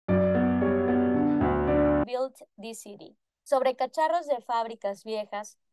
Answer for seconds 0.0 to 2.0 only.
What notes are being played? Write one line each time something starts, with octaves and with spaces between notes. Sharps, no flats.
F#2 D5
B3
G3 C#5
B3
D3
D2
D3 D5